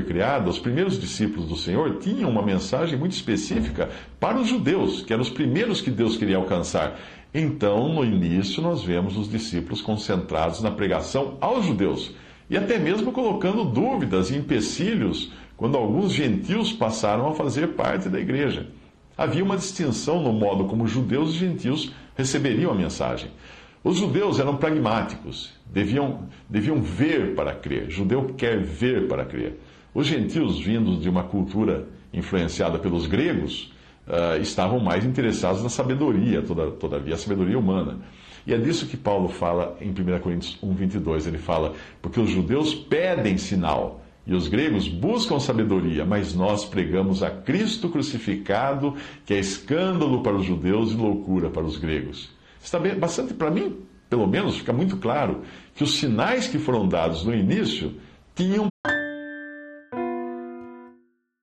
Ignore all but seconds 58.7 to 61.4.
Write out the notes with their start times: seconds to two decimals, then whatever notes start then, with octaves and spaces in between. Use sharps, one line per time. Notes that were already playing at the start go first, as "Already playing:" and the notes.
58.85 D4 G6 A6
59.92 B3 F4